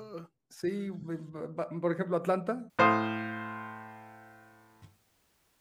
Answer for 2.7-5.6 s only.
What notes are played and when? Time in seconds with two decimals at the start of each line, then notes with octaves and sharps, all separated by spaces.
2.79 A2 C5 F5 D#6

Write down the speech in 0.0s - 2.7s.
Sí, por ejemplo, Atlanta.